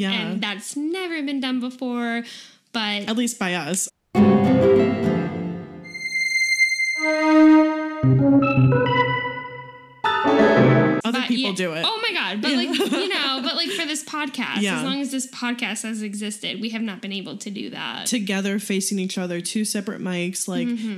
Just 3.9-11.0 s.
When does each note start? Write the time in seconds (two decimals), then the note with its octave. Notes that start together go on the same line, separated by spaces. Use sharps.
4.15 G#2 C#3 G3 G#3 B3 F#4
4.44 C3 F3 B3 C4
4.61 E4 G4 G#4 A#4
4.76 A#3 E5
5.03 E2 D3 D#3 F3
5.83 C7
6.95 D#4
8.03 C3
8.19 C#4
8.42 E6
8.57 C3
8.72 B4
8.86 B5
10.04 A5 A#5 D#6 E6 F#6 A6
10.24 C#4 D4 E4 G4 A4 C#5
10.39 A3 G#4 B4
10.56 C3 D#3 F#3 A3 B3 C4
10.75 D#3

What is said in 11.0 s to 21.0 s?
Other people yeah- do it. Oh my god! But like you know, but like for this podcast, Yeah. as long as this podcast has existed, we have not been able to do that. Together facing each other, two separate mics, like Mm-hmm.